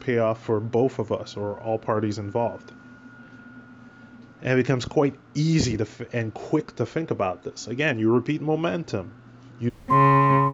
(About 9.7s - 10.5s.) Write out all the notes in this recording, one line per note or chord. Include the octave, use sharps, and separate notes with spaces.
C#3 C6